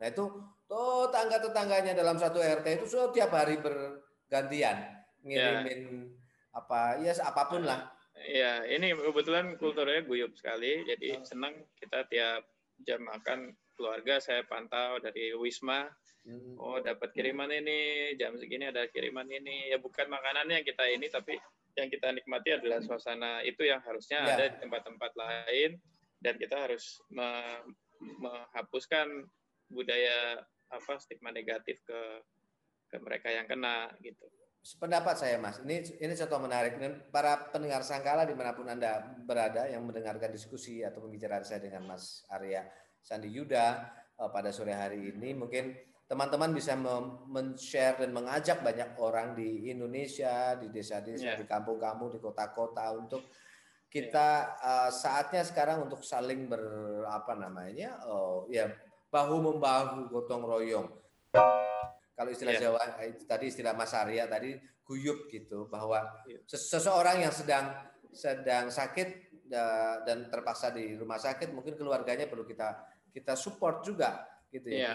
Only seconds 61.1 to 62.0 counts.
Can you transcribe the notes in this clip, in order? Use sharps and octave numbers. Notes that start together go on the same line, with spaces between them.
C5 D#5 F#5 A#5 D6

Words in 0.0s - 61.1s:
Nah itu tuh tangga tetangganya dalam satu RT itu sudah tiap hari bergantian ngirimin yeah. apa ya apa pun lah. Iya, ini kebetulan kulturnya guyup sekali, jadi senang kita tiap jam makan keluarga saya pantau dari Wisma. Hmm. Oh, dapat kiriman ini, jam segini ada kiriman ini. Ya bukan makanannya kita ini, tapi yang kita nikmati adalah suasana itu yang harusnya ya. ada di tempat-tempat lain dan kita harus me menghapuskan budaya apa stigma negatif ke ke mereka yang kena gitu. Pendapat saya Mas, ini ini contoh menarik. Para pendengar Sangkala di mana pun anda berada yang mendengarkan diskusi atau pembicaraan saya dengan Mas Arya Sandi Yuda eh, pada sore hari ini, mungkin teman-teman bisa men-share dan mengajak banyak orang di Indonesia, di desa-desa, yeah. di kampung-kampung, di kota-kota untuk kita uh, saatnya sekarang untuk saling ber apa namanya, oh ya bahu membahu, gotong royong.